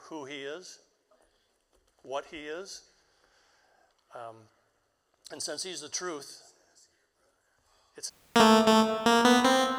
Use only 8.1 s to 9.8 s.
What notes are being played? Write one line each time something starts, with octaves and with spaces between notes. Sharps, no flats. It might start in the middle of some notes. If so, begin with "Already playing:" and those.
A#3
A3
A3
A#3
B3
C4